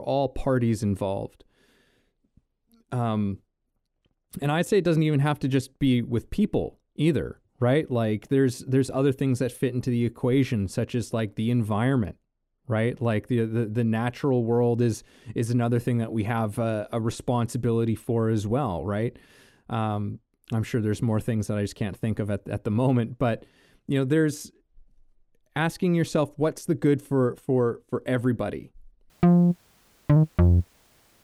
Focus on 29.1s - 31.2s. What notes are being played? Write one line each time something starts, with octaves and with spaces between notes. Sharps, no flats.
F3
D3
D#3
F2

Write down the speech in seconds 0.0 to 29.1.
all parties involved. Um, and I'd say it doesn't even have to just be with people either, right? Like there's there's other things that fit into the equation, such as like the environment, right? Like the, the, the natural world is is another thing that we have a, a responsibility for as well, right? Um, I'm sure there's more things that I just can't think of at, at the moment, but you know, there's asking yourself what's the good for for for everybody